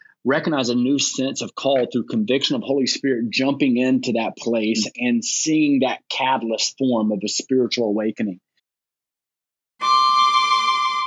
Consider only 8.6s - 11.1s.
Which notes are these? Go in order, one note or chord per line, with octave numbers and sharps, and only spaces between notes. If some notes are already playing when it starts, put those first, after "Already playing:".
C6 D6